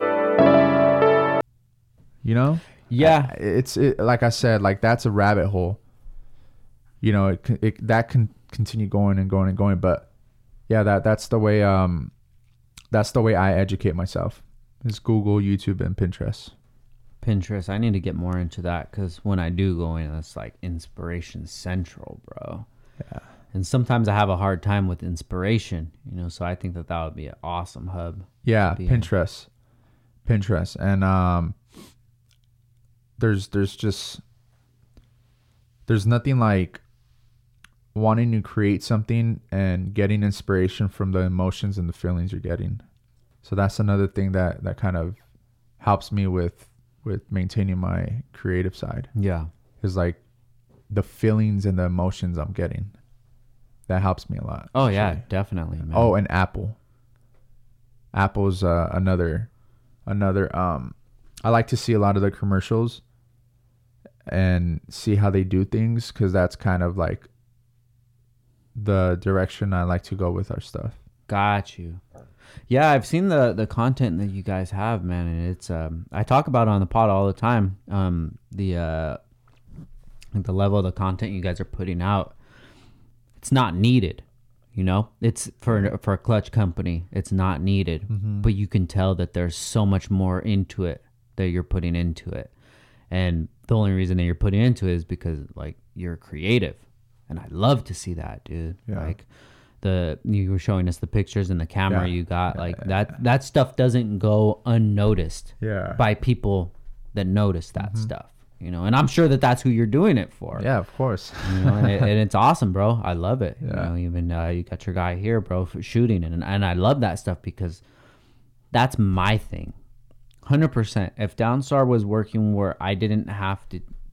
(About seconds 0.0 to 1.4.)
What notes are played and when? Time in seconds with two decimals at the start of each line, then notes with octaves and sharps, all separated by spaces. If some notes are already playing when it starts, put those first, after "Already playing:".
Already playing: A2 G3 D4 A4 B4 D5
0.38 F#2 C#3 G3 C#4 E4 E5
0.46 D5
0.54 E5
1.02 A4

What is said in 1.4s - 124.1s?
You know? Yeah. It's it, like I said, like that's a rabbit hole. You know, it, it that can continue going and going and going, but yeah, that that's the way um that's the way I educate myself. Is Google, YouTube, and Pinterest. Pinterest. I need to get more into that because when I do go in, it's like inspiration central, bro. Yeah. And sometimes I have a hard time with inspiration, you know. So I think that that would be an awesome hub. Yeah, Pinterest, Pinterest, and um, there's there's just there's nothing like wanting to create something and getting inspiration from the emotions and the feelings you're getting. So that's another thing that that kind of helps me with with maintaining my creative side Yeah. is like the feelings and the emotions I'm getting. That helps me a lot. Oh yeah, definitely, man. Oh, and Apple. Apple's uh, another another um I like to see a lot of the commercials and see how they do things cuz that's kind of like the direction I like to go with our stuff. Got you. Yeah, I've seen the the content that you guys have, man, and it's um I talk about it on the pod all the time. Um the uh the level of the content you guys are putting out. It's not needed. You know? It's for for a clutch company, it's not needed. But you can tell that there's so much more into it that you're putting into it. And the only reason that you're putting into it is because like you're creative. And I love to see that, dude. Yeah. Like the you were showing us the pictures and the camera Yeah. you got like that that stuff doesn't go unnoticed Yeah. by people that notice that stuff you know? And i'm sure that that's who you're doing it for. Yeah, of course. you know and, it, and it's awesome bro. I love it. You know even uh, you got your guy here bro for shooting and, and i love that stuff because that's my thing. 100% if downstar was working where i didn't have to